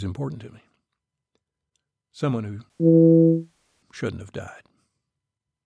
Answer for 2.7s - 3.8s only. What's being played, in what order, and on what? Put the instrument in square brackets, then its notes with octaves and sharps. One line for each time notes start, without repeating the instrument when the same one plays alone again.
[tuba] E3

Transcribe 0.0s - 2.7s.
important to me, someone who